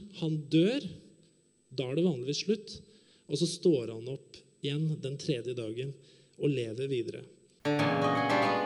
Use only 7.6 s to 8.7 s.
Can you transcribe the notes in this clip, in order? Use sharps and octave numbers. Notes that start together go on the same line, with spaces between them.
D3
E2 A#2 C#3 G#3 G#5
F#4 D#5
G#4 F#5
G3 D4 F4 F#4 C5 E5
G#3 B3 D4 F4